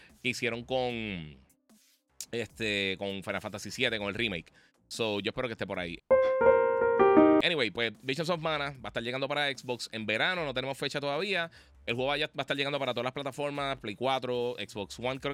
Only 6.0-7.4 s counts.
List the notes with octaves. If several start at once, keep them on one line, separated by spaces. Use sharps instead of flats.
C5
A#4
C5
A#4
G4
D#4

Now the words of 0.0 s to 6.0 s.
que hicieron con este con Final Fantasy VII, con el remake. So, yo espero que esté por ahí.